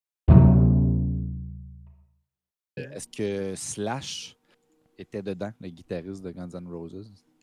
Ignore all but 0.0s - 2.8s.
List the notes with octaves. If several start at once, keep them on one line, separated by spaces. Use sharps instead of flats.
D2 C3 F#3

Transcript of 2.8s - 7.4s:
casting. Est-ce que Slash était dedans, le guitariste de Guns N' Roses?